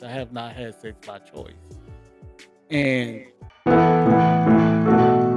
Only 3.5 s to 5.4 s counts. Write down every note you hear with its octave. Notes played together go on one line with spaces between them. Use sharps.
E3 B3 E4 A4
A2 E3 B3
A2 E3 A3
B2 A3 F#4 A4